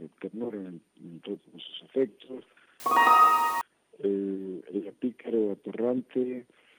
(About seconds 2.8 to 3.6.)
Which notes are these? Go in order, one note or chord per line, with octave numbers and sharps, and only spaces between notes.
C#6
D#6
A#5
E6
D#6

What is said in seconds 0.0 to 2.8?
ternura en, todos sus afectos,